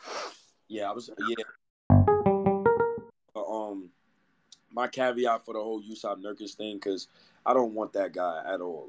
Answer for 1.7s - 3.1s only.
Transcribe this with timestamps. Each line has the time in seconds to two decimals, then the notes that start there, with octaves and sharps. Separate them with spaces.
1.90 G1
2.08 G#4
2.26 G3
2.46 G3
2.66 A#4
2.80 A#4